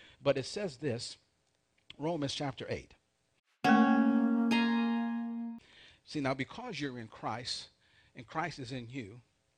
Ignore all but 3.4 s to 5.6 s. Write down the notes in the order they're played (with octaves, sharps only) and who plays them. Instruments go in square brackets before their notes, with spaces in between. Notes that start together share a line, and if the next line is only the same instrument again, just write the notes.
[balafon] A3 A#4 F#5 [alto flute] A#3 [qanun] C#4
[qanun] G#5 A#5 C6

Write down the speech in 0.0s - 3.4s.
But it says this Romans chapter 8.